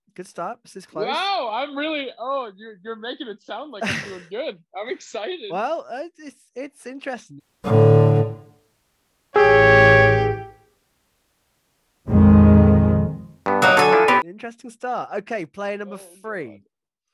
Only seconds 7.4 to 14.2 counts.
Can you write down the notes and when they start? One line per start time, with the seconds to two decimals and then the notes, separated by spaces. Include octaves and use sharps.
7.64 A2 D3
9.36 A1 E3 G4 G#4 C#5 E6
12.07 A#1 F2 D#3 G#3
13.46 G2 B3
13.62 F#3 A#3 D#4
13.77 D3 F#3 A4 G#5
13.93 F3 D4 E4
14.08 B3 C4 G4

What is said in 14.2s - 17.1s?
Interesting start. Okay, player number Oh, three.